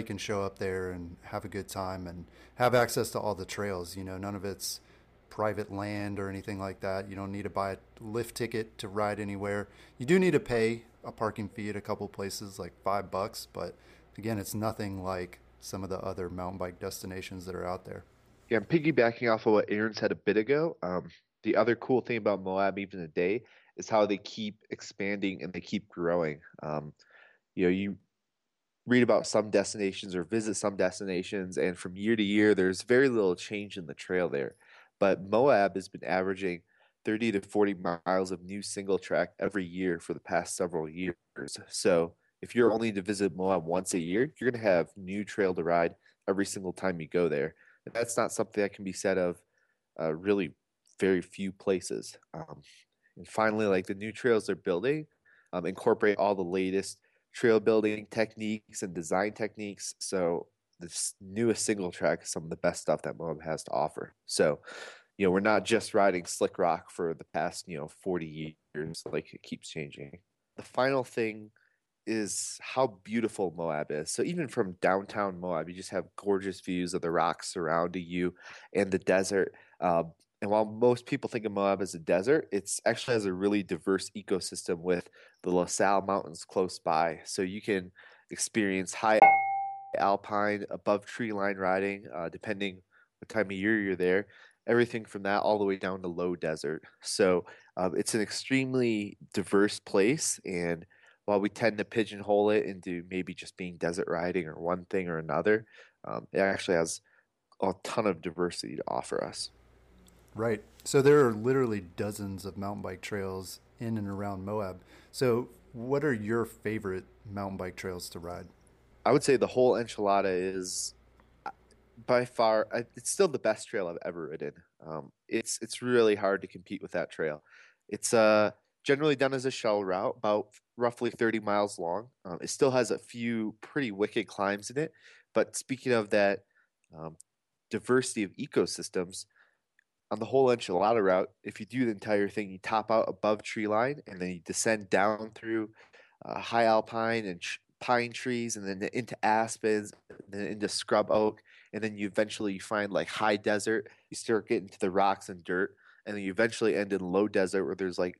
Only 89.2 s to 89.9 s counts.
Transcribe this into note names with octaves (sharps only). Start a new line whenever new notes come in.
G5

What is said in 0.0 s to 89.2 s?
can show up there and have a good time and have access to all the trails. You know, none of it's private land or anything like that. You don't need to buy a lift ticket to ride anywhere. You do need to pay a parking fee at a couple places, like five bucks, but again, it's nothing like some of the other mountain bike destinations that are out there. Yeah, I'm piggybacking off of what Aaron said a bit ago. Um, the other cool thing about Moab, even today, is how they keep expanding and they keep growing. Um, you know, you read about some destinations or visit some destinations, and from year to year, there's very little change in the trail there. But Moab has been averaging 30 to 40 miles of new single track every year for the past several years. So if you're only to visit Moab once a year, you're going to have new trail to ride every single time you go there. And that's not something that can be said of uh, really very few places. Um, and finally, like the new trails they're building, um, incorporate all the latest trail building techniques and design techniques. So the newest single track is some of the best stuff that Moab has to offer. So, you know, we're not just riding slick rock for the past, you know, 40 years, like it keeps changing. The final thing is how beautiful Moab is. So even from downtown Moab, you just have gorgeous views of the rocks surrounding you and the desert. Um, and while most people think of Moab as a desert, it actually has a really diverse ecosystem with the La Salle Mountains close by. So you can experience high